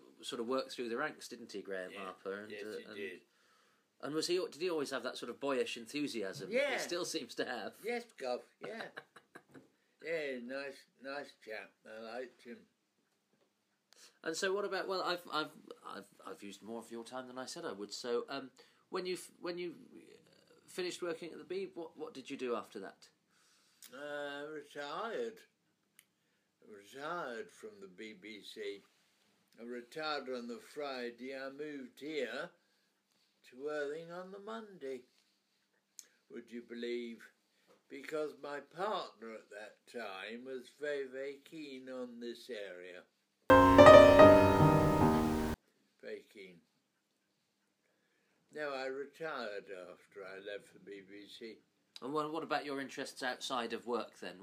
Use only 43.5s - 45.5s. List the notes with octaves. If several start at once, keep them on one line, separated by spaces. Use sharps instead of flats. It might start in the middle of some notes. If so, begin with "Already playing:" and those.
Already playing: F#2 C5
F#2 D5
D#5
D5
G2 D#5
D#3
D#2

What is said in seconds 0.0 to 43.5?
sort of worked through the ranks, didn't he, Graeme Yeah. Harper? And, yes, uh, he and, did. and was he did he always have that sort of boyish enthusiasm? that Yeah. he still seems to have. Yes, Gov. Yeah. yeah, nice, nice chap. I liked him. And so, what about? Well, I've I've I've I've used more of your time than I said I would. So, um, when you when you uh, finished working at the Beeb, what what did you do after that? Uh, retired. Retired from the BBC. I retired on the Friday. I moved here to Worthing on the Monday. Would you believe? Because my partner at that time was very, very keen on this area.